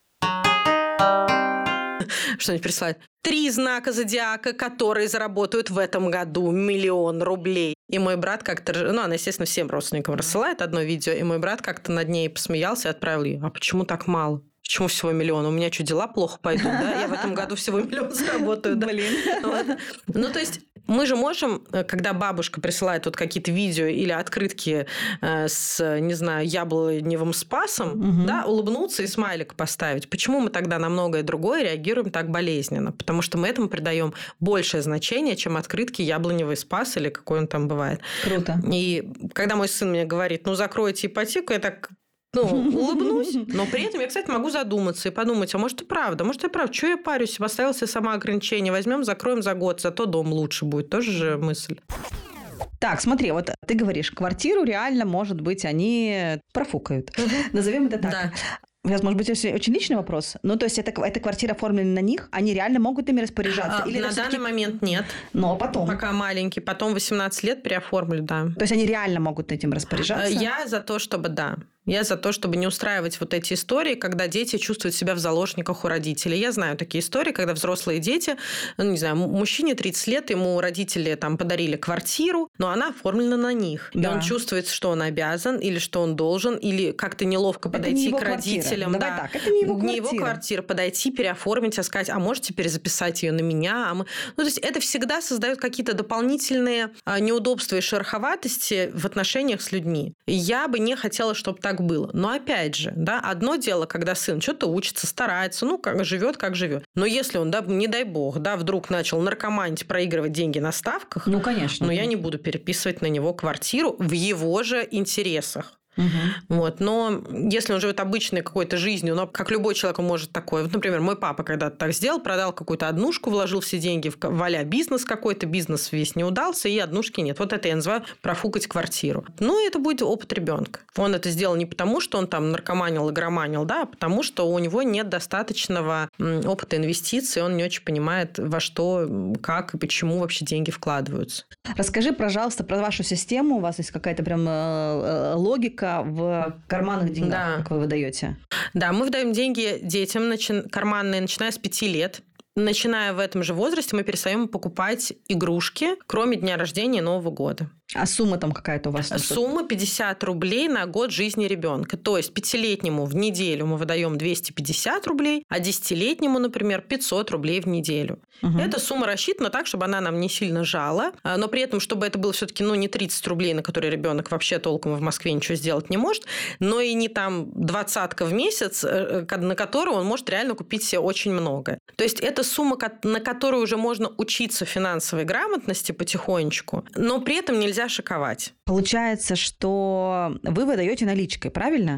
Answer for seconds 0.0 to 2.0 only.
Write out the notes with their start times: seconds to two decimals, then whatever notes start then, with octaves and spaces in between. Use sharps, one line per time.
0.22 F#3
0.44 G#4
0.65 D#4
0.99 G3
1.28 C4
1.66 F4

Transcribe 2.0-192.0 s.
что-нибудь присылает три знака зодиака, которые заработают в этом году миллион рублей. И мой брат как-то, ну, она, естественно, всем родственникам рассылает одно видео, и мой брат как-то над ней посмеялся и отправил ей, а почему так мало? Почему всего миллион? У меня что, дела плохо пойдут, да? Я в этом году всего миллион заработаю, да? Блин. Вот. Ну, то есть, мы же можем, э, когда бабушка присылает вот какие-то видео или открытки э, с, не знаю, яблоневым спасом, угу. да, улыбнуться и смайлик поставить. Почему мы тогда на многое другое реагируем так болезненно? Потому что мы этому придаем большее значение, чем открытки яблоневый спас или какой он там бывает. Круто. И когда мой сын мне говорит, ну, закройте ипотеку, я так ну, улыбнусь, но при этом я, кстати, могу задуматься и подумать, а может и правда, может и правда, что я парюсь, поставил себе сама ограничение, возьмем, закроем за год, зато дом лучше будет, тоже же мысль. Так, смотри, вот ты говоришь, квартиру реально, может быть, они профукают. Назовем это так. Да. Сейчас, может быть, очень, очень личный вопрос. Ну, то есть, это, эта квартира оформлена на них, они реально могут ими распоряжаться? А, Или на данный момент нет. Но потом? Пока маленький. Потом 18 лет переоформлю, да. То есть, они реально могут этим распоряжаться? Я за то, чтобы да. Я за то, чтобы не устраивать вот эти истории, когда дети чувствуют себя в заложниках у родителей. Я знаю такие истории, когда взрослые дети, ну, не знаю, мужчине 30 лет, ему родители там подарили квартиру, но она оформлена на них. Да. И он чувствует, что он обязан, или что он должен, или как-то неловко это подойти к родителям. Давай да. так, это не его квартира. Не его квартира. Подойти, переоформить, а сказать, а можете перезаписать ее на меня? А мы... Ну, то есть это всегда создает какие-то дополнительные а, неудобства и шероховатости в отношениях с людьми. Я бы не хотела, чтобы так так было. Но опять же, да, одно дело, когда сын что-то учится, старается, ну, как живет, как живет. Но если он, да, не дай бог, да, вдруг начал наркоманить, проигрывать деньги на ставках, ну, конечно. Но я не буду переписывать на него квартиру в его же интересах. Угу. Вот. Но если он живет обычной какой-то жизнью, но как любой человек он может такое. Вот, например, мой папа когда-то так сделал, продал какую-то однушку, вложил все деньги в валя бизнес какой-то, бизнес весь не удался, и однушки нет. Вот это я называю профукать квартиру. Ну, это будет опыт ребенка. Он это сделал не потому, что он там наркоманил, игроманил, да, а потому что у него нет достаточного опыта инвестиций, он не очень понимает, во что, как и почему вообще деньги вкладываются. Расскажи, пожалуйста, про вашу систему. У вас есть какая-то прям э, логика в карманных деньгах, да. как вы выдаете? Да, мы выдаем деньги детям карманные, начиная с 5 лет начиная в этом же возрасте, мы перестаем покупать игрушки, кроме дня рождения и Нового года. А сумма там какая-то у вас? Сумма 50 рублей на год жизни ребенка. То есть пятилетнему в неделю мы выдаем 250 рублей, а десятилетнему, например, 500 рублей в неделю. Угу. Эта сумма рассчитана так, чтобы она нам не сильно жала, а, но при этом, чтобы это было все-таки ну, не 30 рублей, на которые ребенок вообще толком в Москве ничего сделать не может, но и не там двадцатка в месяц, э, э, на которую он может реально купить себе очень много. То есть это сумма, на которую уже можно учиться финансовой грамотности потихонечку, но при этом нельзя нельзя шиковать. Получается, что вы выдаете наличкой, правильно?